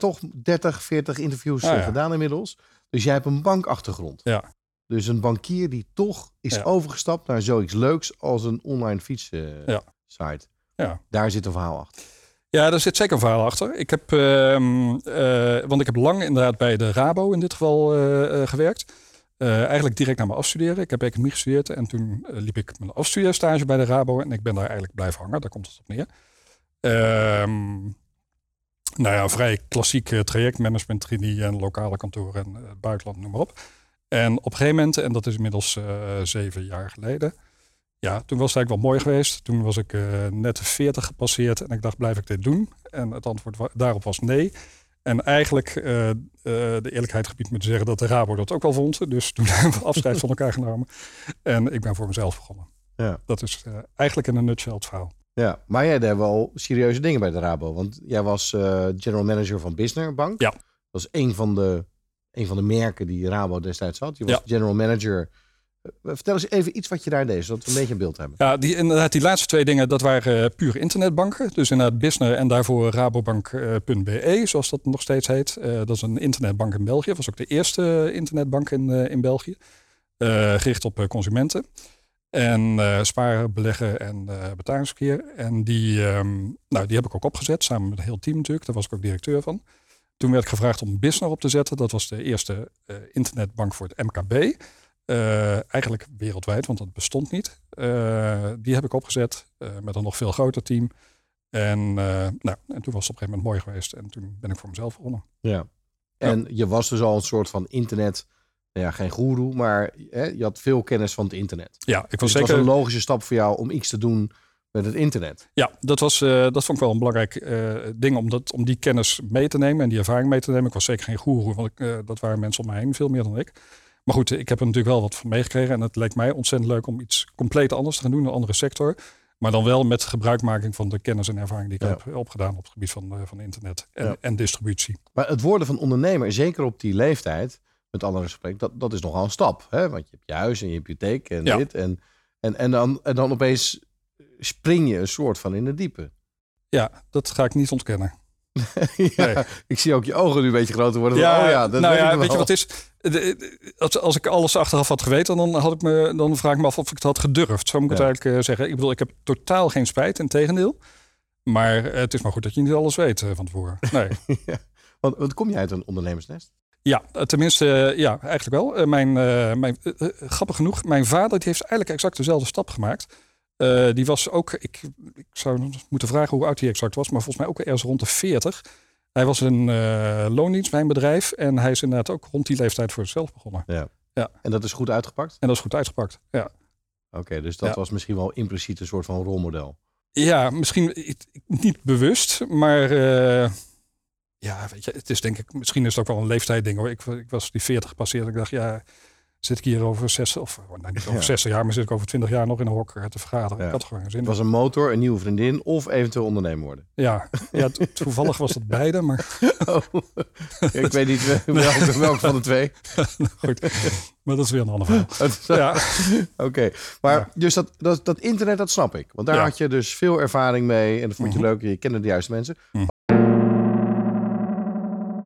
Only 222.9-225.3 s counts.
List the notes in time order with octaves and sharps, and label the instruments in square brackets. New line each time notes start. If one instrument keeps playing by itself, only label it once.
[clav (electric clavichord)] A#2 [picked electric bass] F#3 G#3 A3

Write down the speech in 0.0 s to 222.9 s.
toch 30, 40 interviews Ah, ja. gedaan inmiddels. Dus jij hebt een bankachtergrond. Ja. Dus een bankier die toch is Ja. overgestapt naar zoiets leuks als een online fietsen Ja. site. Ja. Daar zit een verhaal achter. Ja, daar zit zeker een verhaal achter. Ik heb, ehm, eh, want ik heb lang inderdaad bij de Rabo in dit geval eh, eh, gewerkt. Uh, eigenlijk direct na mijn afstuderen. Ik heb economie gestudeerd en toen uh, liep ik mijn afstudeerstage bij de Rabo en ik ben daar eigenlijk blijven hangen. Daar komt het op neer. Um, nou ja, vrij klassiek uh, trajectmanagement, trainee en lokale kantoren en buitenland, noem maar op. En op een gegeven moment, en dat is inmiddels zeven jaar geleden, ja, toen was het eigenlijk wel mooi geweest. Toen was ik net de 40 gepasseerd en ik dacht, blijf ik dit doen? En het antwoord daarop was nee. En eigenlijk, uh, uh, de eerlijkheid gebied me te zeggen dat de Rabo dat ook wel vond. Dus toen hebben we afscheid van elkaar genomen. En ik ben voor mezelf begonnen. Ja. Dat is uh, eigenlijk in een nutshell het verhaal. Ja, maar jij deed wel serieuze dingen bij de Rabo. Want jij was eh, general manager van Bisner Bank. Ja. Dat was een van de, een van de merken die Rabo destijds had. Je was Ja. general manager. Uh, Vertel eens even iets wat je daar deed, zodat we een beetje een beeld hebben. Ja, die, inderdaad, die laatste twee dingen, dat waren uh, puur internetbanken. Dus inderdaad Bisner en daarvoor rabobank.be, zoals dat nog steeds heet. Dat is een internetbank in België. Dat was ook de eerste internetbank in, in België. Uh, gericht op consumenten. En sparen, beleggen en betalingsverkeer. En die, um, nou, die heb ik ook opgezet, samen met het hele team natuurlijk. Daar was ik ook directeur van. Toen werd ik gevraagd om Bisner op te zetten. Dat was de eerste internetbank voor het MKB. Uh, eigenlijk wereldwijd, want dat bestond niet. Uh, die heb ik opgezet uh, met een nog veel groter team. En, nou, en toen was het op een gegeven moment mooi geweest. En toen ben ik voor mezelf begonnen. Ja. En ja. je was dus al een soort van internet, nou ja, geen goeroe, maar hè, je had veel kennis van het internet. Ja, ik was dus zeker. Het was een logische stap voor jou om iets te doen met het internet. Ja, dat, was, dat vond ik wel een belangrijk ding om, dat, om die kennis mee te nemen en die ervaring mee te nemen. Ik was zeker geen goeroe, want ik, dat waren mensen om mij heen, veel meer dan ik. Maar goed, ik heb er natuurlijk wel wat van meegekregen. En het leek mij ontzettend leuk om iets compleet anders te gaan doen, een andere sector. Maar dan wel met gebruikmaking van de kennis en ervaring die ik Ja. heb opgedaan op het gebied van, eh, van internet en, Ja. en distributie. Maar het worden van ondernemer, zeker op die leeftijd, met alle respect, dat, dat is nogal een stap. Hè? Want je hebt je huis en je hypotheek en Ja. dit. En, en, en, dan, en dan opeens spring je een soort van in de diepe. Ja, dat ga ik niet ontkennen. ja, Nee. Ik zie ook je ogen nu een beetje groter worden. van, oh ja, dat nou weet ja, ik weet je wat is? De- de- Als, als ik alles achteraf had geweten, dan, had ik me, dan vraag ik me af of ik het had gedurfd. Zo moet ik Ja. het eigenlijk eh, zeggen. Ik bedoel, ik heb totaal geen spijt, in tegendeel. Maar eh, het is maar goed dat je niet alles weet eh, van tevoren. Nee. Want, want kom je uit een ondernemersnest? Ja, tenminste, ja, eigenlijk wel. Mijn, mijn, grappig genoeg, mijn vader die heeft eigenlijk exact dezelfde stap gemaakt. Eh, die was ook, ik, ik zou moeten vragen hoe oud hij exact was, maar volgens mij ook ergens rond de 40. Hij was een uh, loondienst bij een bedrijf en hij is inderdaad ook rond die leeftijd voor zichzelf begonnen. Ja. Ja. En dat is goed uitgepakt? En dat is goed uitgepakt, ja. Oké, dus dat Ja. was misschien wel impliciet een soort van rolmodel. Ja, misschien niet bewust, maar eh, ja, weet je, het is denk ik, misschien is het ook wel een leeftijdding hoor. Ik, ik was die 40 gepasseerd. Ik dacht, ja, zit ik hier over 60 of nou, niet over Ja. 60 jaar, maar zit ik over 20 jaar nog in een hok te vergaderen? Ja. Ik had gewoon geen zin. Het was een motor, een nieuwe vriendin of eventueel ondernemer worden. Ja, ja to- toevallig was dat beide, maar Oh. ik weet niet wel- welke, welke van de twee. goed. Maar dat is weer een ander verhaal. Ja, Oké, maar Ja. dus dat, dat, dat internet, dat snap ik. Want daar Ja. had je dus veel ervaring mee en dat vond je Mhm. leuk. Je kende de juiste mensen. Mhm.